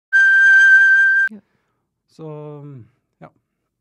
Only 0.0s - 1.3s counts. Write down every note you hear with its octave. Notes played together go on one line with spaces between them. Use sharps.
G6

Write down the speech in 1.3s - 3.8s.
Ja. Så ja.